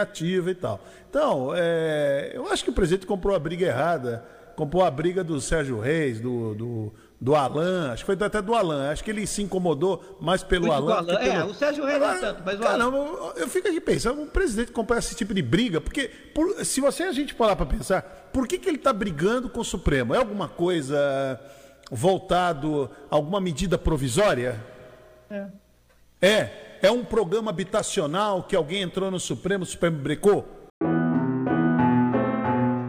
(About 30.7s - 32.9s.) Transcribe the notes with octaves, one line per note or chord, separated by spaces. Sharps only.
E3 B3
C3
E3 B3
B2
A3 C4
B2